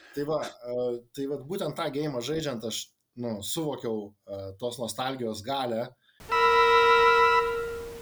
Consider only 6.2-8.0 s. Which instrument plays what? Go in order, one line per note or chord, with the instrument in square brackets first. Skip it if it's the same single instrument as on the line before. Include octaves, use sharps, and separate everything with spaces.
[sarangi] A#4 [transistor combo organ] B5 E6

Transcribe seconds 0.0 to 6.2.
Tai va, tai va būtent tą gėjimą žaidžiant aš nu, suvokiau tos nostalgijos galę,